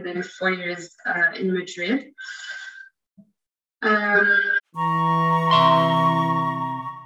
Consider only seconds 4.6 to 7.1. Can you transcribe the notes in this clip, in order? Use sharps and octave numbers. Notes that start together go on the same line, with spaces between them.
E3 A#5 C#6
C3 E5 C6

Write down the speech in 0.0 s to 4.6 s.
then four years uh, in Madrid. Um,